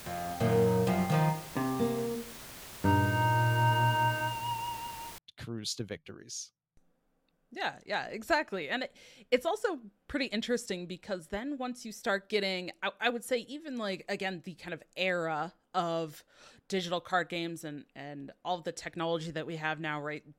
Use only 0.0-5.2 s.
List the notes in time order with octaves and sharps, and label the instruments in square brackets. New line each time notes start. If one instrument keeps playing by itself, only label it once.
[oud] F2
F#2 A#2 D#3
F#2 F3 G3
D#3 F3 D#4
[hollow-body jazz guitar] C3
[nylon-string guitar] A#3
[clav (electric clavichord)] G2 [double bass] A#2 [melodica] D#4 [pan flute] A#5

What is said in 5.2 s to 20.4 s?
cruise to victories. Yeah, yeah, exactly. And it, it's also pretty interesting because then once you start getting, I, I, would say, even like, again, the kind of era of digital card games and, and all the technology that we have now, right?